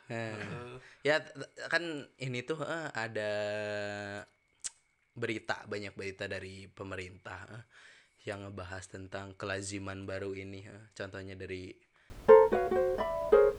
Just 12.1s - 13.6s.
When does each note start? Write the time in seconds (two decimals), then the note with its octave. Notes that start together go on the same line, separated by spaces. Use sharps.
12.28 A4 A#4 C5 A#5
12.52 F#4 B4 C#5 F5
12.71 F#4 C5
12.98 D5 E5 B5
13.32 G#4 A#4 C5 C#5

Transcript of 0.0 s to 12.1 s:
Eh, ya t- kan ini tuh eh, ada berita banyak berita dari pemerintah eh, yang ngebahas tentang kelaziman baru ini eh. contohnya dari